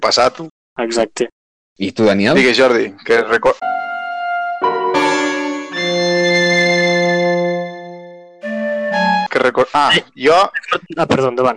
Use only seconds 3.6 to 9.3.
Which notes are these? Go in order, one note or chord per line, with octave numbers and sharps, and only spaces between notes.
F5 F#5
F#4 A#4 B5
D4 C#5
F3 A6 C7
A3 D5
F#3 G#5 A5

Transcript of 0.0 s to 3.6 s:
passar. Tu. Exacte. I tu, Daniel? Digues, Jordi, que record...